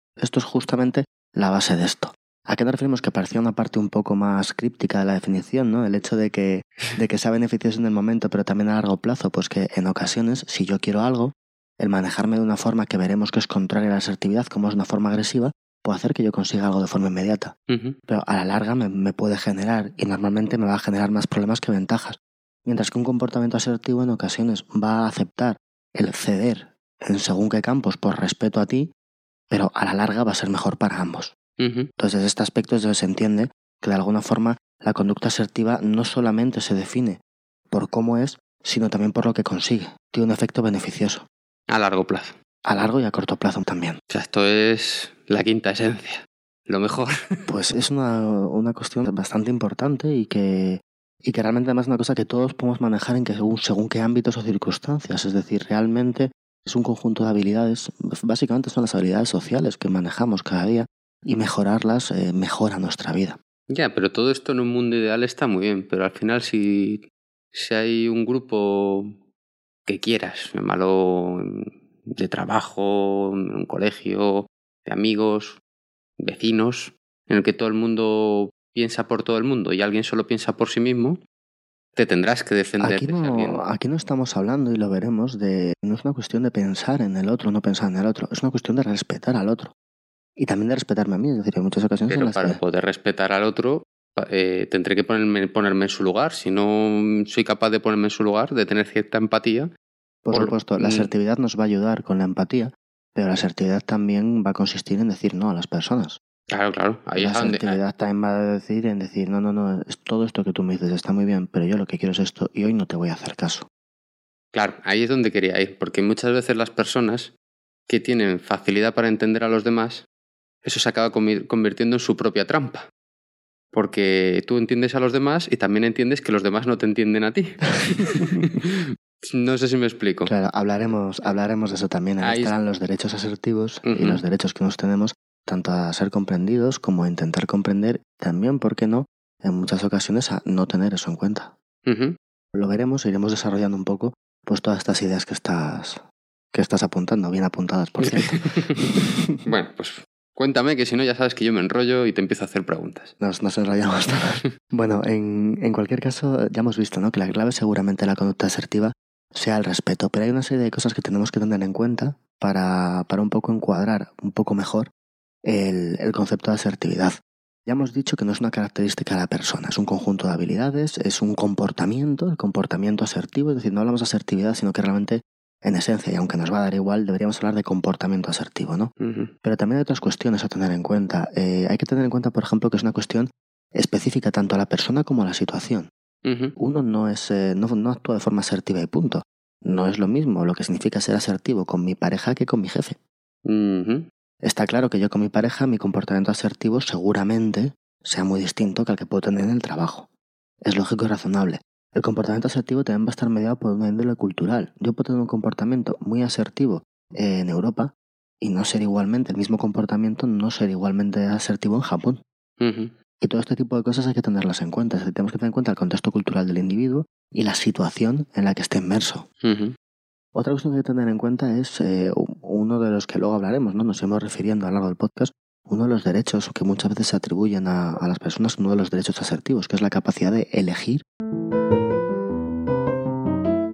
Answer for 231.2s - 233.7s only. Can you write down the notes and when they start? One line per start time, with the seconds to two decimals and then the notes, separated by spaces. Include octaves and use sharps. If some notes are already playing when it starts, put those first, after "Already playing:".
Already playing: A3
231.32 E3
231.51 A3 B4
231.70 A2 A#4
231.90 F3 B4
232.09 G3
232.29 E2
232.48 E2
232.67 C3 B4
232.87 C3 C5
233.05 C3
233.25 F#2 D#4
233.45 A3 E4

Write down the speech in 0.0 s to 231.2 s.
Esto es justamente la base de esto. ¿A qué nos referimos? Que parecía una parte un poco más críptica de la definición, ¿no? El hecho de que, de que sea beneficioso en el momento, pero también a largo plazo, pues que en ocasiones, si yo quiero algo, el manejarme de una forma que veremos que es contraria a la asertividad, como es una forma agresiva, puede hacer que yo consiga algo de forma inmediata. Pero a la larga me, me puede generar, y normalmente me va a generar más problemas que ventajas. Mientras que un comportamiento asertivo en ocasiones va a aceptar el ceder en según qué campos por respeto a ti, pero a la larga va a ser mejor para ambos. Ujú. Entonces, desde este aspecto es donde se entiende que de alguna forma la conducta asertiva no solamente se define por cómo es, sino también por lo que consigue. Tiene un efecto beneficioso, A largo plazo. a largo y a corto plazo también. O sea, esto es la quinta esencia. Lo mejor. Pues es una, una cuestión bastante importante y que, y que realmente además es una cosa que todos podemos manejar en que según, según qué ámbitos o circunstancias. Es decir, realmente es un conjunto de habilidades, básicamente son las habilidades sociales que manejamos cada día y mejorarlas eh, mejora nuestra vida. Ya, pero todo esto en un mundo ideal está muy bien, pero al final si, si hay un grupo que quieras, malo de trabajo, un colegio, de amigos, vecinos, en el que todo el mundo piensa por todo el mundo y alguien solo piensa por sí mismo, te tendrás que defender Aquí no, aquí no estamos hablando, y lo veremos, de no es una cuestión de pensar en el otro, no pensar en el otro, es una cuestión de respetar al otro. Y también de respetarme a mí, es decir, hay muchas ocasiones en Pero las para que... poder respetar al otro, eh, tendré que ponerme, ponerme en su lugar. Si no soy capaz de ponerme en su lugar, de tener cierta empatía, Por por- supuesto, la mm. asertividad nos va a ayudar con la empatía, pero la asertividad también va a consistir en decir no a las personas. Claro, claro. Ahí la es donde. va a decir en decir no, no, no, es todo esto que tú me dices está muy bien, pero yo lo que quiero es esto y hoy no te voy a hacer caso. Claro, ahí es donde quería ir. Porque muchas veces las personas que tienen facilidad para entender a los demás, eso se acaba convi- convirtiendo en su propia trampa. Porque tú entiendes a los demás y también entiendes que los demás no te entienden a ti. no sé si me explico. Claro, hablaremos, hablaremos de eso también. Ahí estarán los derechos asertivos y los derechos que nos tenemos, tanto a ser comprendidos como a intentar comprender, también, ¿por qué no?, en muchas ocasiones a no tener eso en cuenta. Lo veremos, iremos desarrollando un poco pues todas estas ideas que estás, que estás apuntando, bien apuntadas, por cierto. bueno, pues cuéntame que si no ya sabes que yo me enrollo y te empiezo a hacer preguntas. Nos, nos enrollamos todos. Bueno, en, en cualquier caso, ya hemos visto ¿no? que la clave seguramente de la conducta asertiva sea el respeto, pero hay una serie de cosas que tenemos que tener en cuenta para, para un poco encuadrar un poco mejor el, el concepto de asertividad. Ya hemos dicho que no es una característica de la persona, es un conjunto de habilidades, es un comportamiento, el comportamiento asertivo, es decir, no hablamos de asertividad, sino que realmente, en esencia, y aunque nos va a dar igual, deberíamos hablar de comportamiento asertivo, ¿no? Pero también hay otras cuestiones a tener en cuenta. Eh, hay que tener en cuenta, por ejemplo, que es una cuestión específica tanto a la persona como a la situación. Uno no, es, eh, no, no actúa de forma asertiva y punto. No es lo mismo lo que significa ser asertivo con mi pareja que con mi jefe. Está claro que yo con mi pareja mi comportamiento asertivo seguramente sea muy distinto que el que puedo tener en el trabajo. Es lógico y razonable. El comportamiento asertivo también va a estar mediado por una índole cultural. Yo puedo tener un comportamiento muy asertivo en Europa y no ser igualmente, el mismo comportamiento no ser igualmente asertivo en Japón. Y todo este tipo de cosas hay que tenerlas en cuenta. Decir, tenemos que tener en cuenta el contexto cultural del individuo y la situación en la que esté inmerso. Otra cuestión que hay que tener en cuenta es eh, uno de los que luego hablaremos, ¿no? Nos iremos refiriendo a lo largo del podcast, uno de los derechos que muchas veces se atribuyen a, a las personas, uno de los derechos asertivos, que es la capacidad de elegir